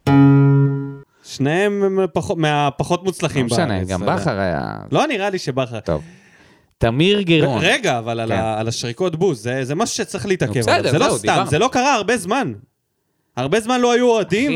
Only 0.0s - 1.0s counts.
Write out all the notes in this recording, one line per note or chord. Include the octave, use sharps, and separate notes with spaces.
C#3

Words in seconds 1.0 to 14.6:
שניהם הם פחות- מהפחות לא מוצלחים משנה, בארץ, גם אתה יודע. בכר היה... לא נראה לי שבכר. טוב. תמיר גירון. רגע, אבל על כן. ה- על השריקות בוז, זה זה משהו שצריך להתעכב עליו. זה לא זהו, סתם, דיברנו. זה לא קרה הרבה זמן. הרבה זמן לא היו אוהדים.